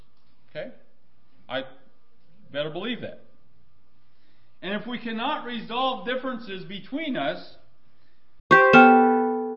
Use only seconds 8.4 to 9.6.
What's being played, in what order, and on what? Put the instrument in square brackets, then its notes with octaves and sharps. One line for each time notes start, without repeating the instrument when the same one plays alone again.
[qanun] G4 C5 [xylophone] C#6 G6
[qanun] B3 A4 [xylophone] G5 F6 E7